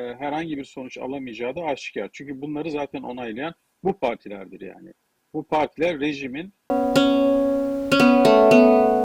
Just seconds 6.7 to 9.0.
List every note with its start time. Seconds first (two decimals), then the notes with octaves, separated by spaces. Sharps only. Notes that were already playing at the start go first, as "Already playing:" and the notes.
Already playing: B3 C#4
6.96 C#4
7.92 C#4
8.00 B3
8.25 A3
8.51 B3